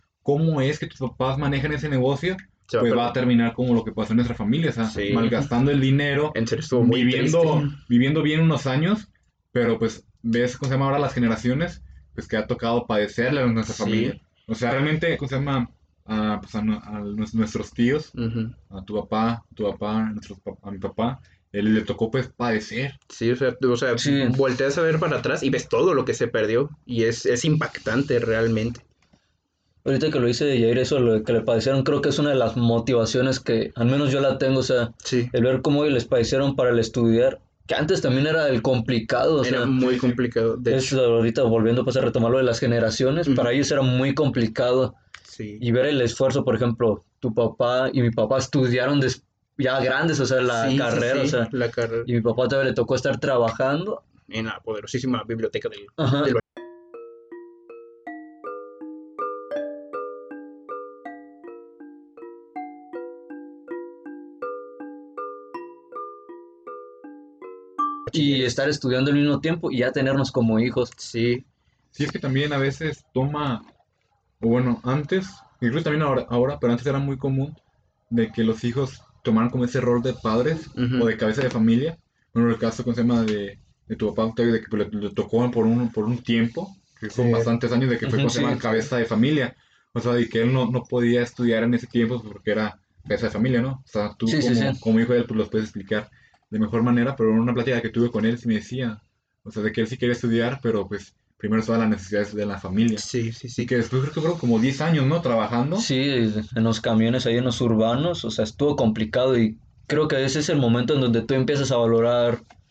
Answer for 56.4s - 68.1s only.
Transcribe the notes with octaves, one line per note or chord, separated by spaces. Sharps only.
F4 D#5
A#4
F4
A#4
D#4 F5
G#4 B4
D#4
G#4 B4
D5
D4 D#5
G#4 B4
D4
G#4 B4
D4 F5
F4 A#4
D4
F4 A#4
D4 F#5
F4 B4
D4
F4 B4
D4
G#4 B4
D4
G#4 B4
F4 B5
G#4 B4
F4
G#4 B4
D4
F#4 A#4
D4 D6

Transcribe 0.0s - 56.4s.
cómo es que tus papás manejan ese negocio, Se va a pues va a terminar como lo que pasó en nuestra familia, o sea, Sí. malgastando el dinero, En serio, viviendo, triste. viviendo bien unos años, pero pues ves cómo se llama ahora las generaciones, pues que ha tocado padecerle a nuestra Sí. familia. O sea, realmente, ¿cómo se llama? A, pues, a, a nues- nuestros tíos, a tu papá, tu papá, a, nuestros pap- a mi papá, él le tocó pues padecer. Sí, o sea, o sea Sí. volteas a ver para atrás y ves todo lo que se perdió. Y es, es impactante realmente. Ahorita que lo hice de Jair, eso lo que le padecieron, creo que es una de las motivaciones que al menos yo la tengo, o sea, Sí. el ver cómo les padecieron para el estudiar, que antes también era el complicado, o Era sea, muy complicado. De es hecho, ahorita volviendo pues, a retomar lo de las generaciones, para ellos era muy complicado sí. y ver el esfuerzo, por ejemplo, tu papá y mi papá estudiaron des- ya grandes, o sea, la Sí, carrera, sí, o sea, la carrera. y mi papá todavía le tocó estar trabajando en la poderosísima biblioteca del, Ajá, del